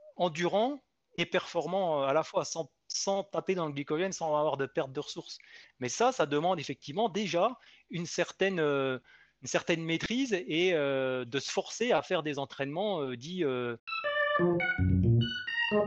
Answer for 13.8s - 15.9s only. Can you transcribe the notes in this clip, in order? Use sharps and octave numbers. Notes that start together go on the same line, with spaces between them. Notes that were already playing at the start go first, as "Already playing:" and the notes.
E6
D5
F3
F#5
F#2
F#2
A#2
F#6
A#5
G#3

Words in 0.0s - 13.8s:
endurant et performant à la fois sans sans taper dans le glycogène, sans avoir de perte de ressources. Mais ça, ça demande effectivement déjà une certaine, euh, une certaine maîtrise et euh, de se forcer à faire des entraînements euh, dits